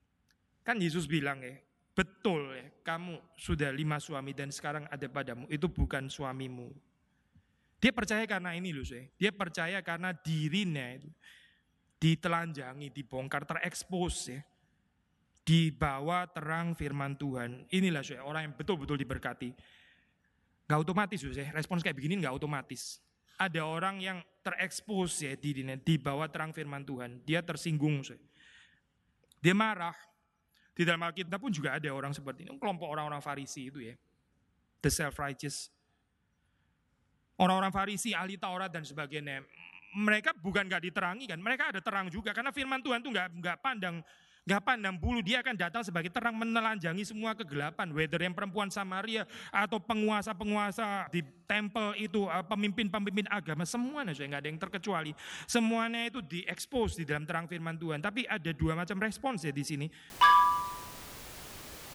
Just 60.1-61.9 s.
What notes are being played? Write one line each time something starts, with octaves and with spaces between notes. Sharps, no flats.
B5 D6 G#6